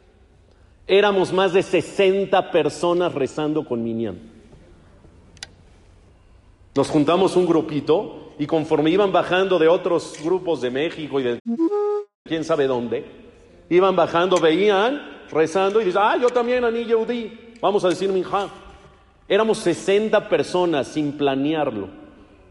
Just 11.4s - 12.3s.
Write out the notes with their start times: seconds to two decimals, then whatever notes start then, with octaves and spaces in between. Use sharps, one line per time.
11.46 A#3
11.58 E4
11.70 G#4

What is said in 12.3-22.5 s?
quién sabe dónde, iban bajando, veían, rezando y dicen, ah, yo también, Ani Yehudi, vamos a decir Minjá. Éramos 60 personas sin planearlo,